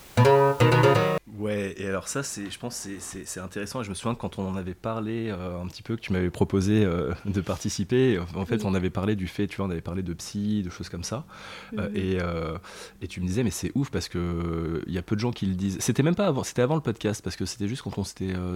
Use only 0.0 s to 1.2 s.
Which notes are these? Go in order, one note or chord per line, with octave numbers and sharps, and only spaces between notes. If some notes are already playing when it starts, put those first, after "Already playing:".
B2
C#3
B2 D#3
B2 D#3
C#3 F3
D#3 F#3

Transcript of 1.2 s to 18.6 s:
Ouais, et alors ça, c'est, je pense c'est intéressant. Et je me souviens que quand on en avait parlé euh, un petit peu, que tu m'avais proposé euh, de participer, en fait, on avait parlé du fait, tu vois, on avait parlé de psy, de choses comme ça. Mhm. et, et, tu me disais, mais c'est ouf parce que il y a peu de gens qui le disent. C'était même pas avant, c'était avant le podcast parce que c'était juste quand on s'était,